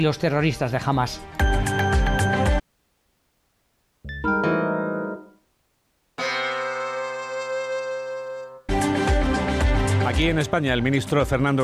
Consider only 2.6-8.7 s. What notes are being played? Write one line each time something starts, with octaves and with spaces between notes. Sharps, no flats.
C#2 A6
G3 G#3 D#4 A#4 G5 B5 F6
E3 A3 D#4 F#4 A#4 C5 D#5
C3 B3 C5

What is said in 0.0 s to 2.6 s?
los terroristas de Hamas.